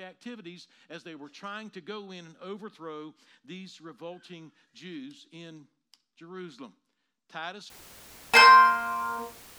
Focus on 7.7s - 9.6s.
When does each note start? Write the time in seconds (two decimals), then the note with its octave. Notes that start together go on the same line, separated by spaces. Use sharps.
8.34 A#3 C6 G6